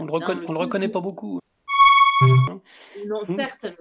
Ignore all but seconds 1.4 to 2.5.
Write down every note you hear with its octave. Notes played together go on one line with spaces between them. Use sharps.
C#6
C3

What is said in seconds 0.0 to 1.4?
On le, on le reconnaît pas beaucoup.